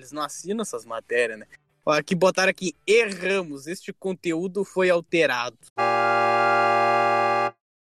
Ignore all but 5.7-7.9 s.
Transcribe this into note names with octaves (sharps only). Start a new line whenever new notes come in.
A#2 G4 F5 G#5 F6